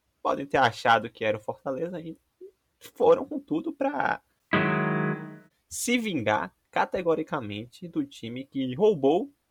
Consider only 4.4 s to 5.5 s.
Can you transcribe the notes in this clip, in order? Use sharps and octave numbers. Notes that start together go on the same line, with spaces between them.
D#3 F#3 G#3 E4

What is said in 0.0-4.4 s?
Podem ter achado que era o Fortaleza ainda foram com tudo para